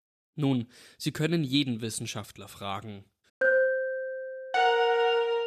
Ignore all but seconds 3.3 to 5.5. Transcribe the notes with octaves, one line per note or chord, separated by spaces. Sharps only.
C5 G6
A#4 F#5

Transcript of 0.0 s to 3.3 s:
Nun, Sie können jeden Wissenschaftler fragen.